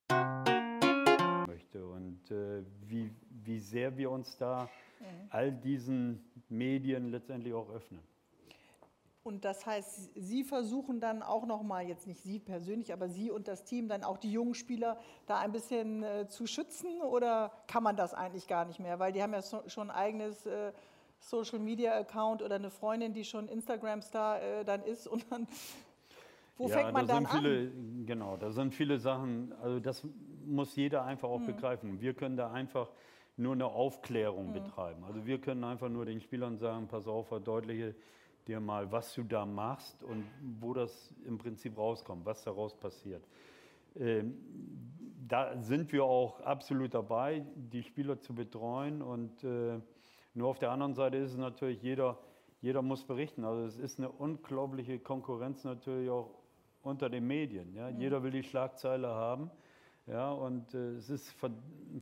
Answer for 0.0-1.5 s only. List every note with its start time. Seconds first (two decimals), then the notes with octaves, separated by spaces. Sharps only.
0.10 C3 F#4
0.46 A#3 F#4
0.82 C#4 F4
1.06 F4 G#4
1.19 F3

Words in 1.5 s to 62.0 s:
möchte und äh, wie, wie sehr wir uns da mhm. all diesen Medien letztendlich auch öffnen. Und das heißt, Sie versuchen dann auch nochmal, jetzt nicht Sie persönlich, aber Sie und das Team, dann auch die jungen Spieler da ein bisschen äh, zu schützen oder kann man das eigentlich gar nicht mehr? Weil die haben ja so, schon ein eigenes äh, Social Media Account oder eine Freundin, die schon Instagram-Star äh, dann ist und dann. Wo ja, fängt man da dann viele, an? Genau, da sind viele Sachen, also das muss jeder einfach auch mhm. begreifen. Wir können da einfach nur eine Aufklärung mhm. betreiben. Also wir können einfach nur den Spielern sagen, pass auf, verdeutliche dir mal, was du da machst und wo das im Prinzip rauskommt, was daraus passiert. Ähm, da sind wir auch absolut dabei, die Spieler zu betreuen. Und äh, nur auf der anderen Seite ist es natürlich, jeder, jeder muss berichten. Also es ist eine unglaubliche Konkurrenz natürlich auch unter den Medien. Ja? Mhm. Jeder will die Schlagzeile haben. Ja, und äh, es ist ein